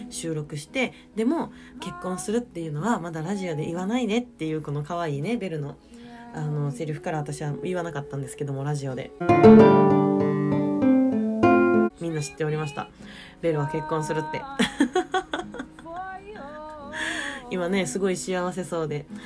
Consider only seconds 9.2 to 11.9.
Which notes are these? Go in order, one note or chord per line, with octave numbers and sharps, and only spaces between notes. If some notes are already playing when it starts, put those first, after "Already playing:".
Already playing: F3
D3 F4
A3 A4
G3 D4 G4
D4
D3
D4
C4
A3
C4 F4
A3